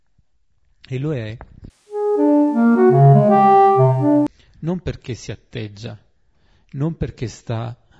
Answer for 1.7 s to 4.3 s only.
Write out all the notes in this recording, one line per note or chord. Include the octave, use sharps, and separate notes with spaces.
G#4
D4
A#3
F#4
C#3
G#3
G4
C3
D4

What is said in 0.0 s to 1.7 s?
E lo è